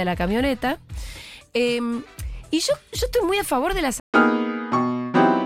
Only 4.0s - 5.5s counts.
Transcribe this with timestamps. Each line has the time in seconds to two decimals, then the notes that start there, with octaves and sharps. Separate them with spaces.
4.14 A#3 B3 D#4 G#4 A#4 F6
4.72 B2 C#6
5.14 F#3 B3 C4 D#4 E4 G4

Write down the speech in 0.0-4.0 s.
la camioneta. Eh, y yo, yo estoy muy a favor de las